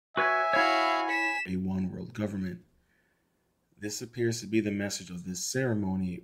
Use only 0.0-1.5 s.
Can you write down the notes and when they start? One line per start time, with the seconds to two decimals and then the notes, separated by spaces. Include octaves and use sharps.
0.17 F#4 B4 C#5 E5 G#5
0.53 E4 F#4 C#5 F5
1.09 B6 E7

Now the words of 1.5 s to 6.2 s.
a one world government. This appears to be the message of this ceremony.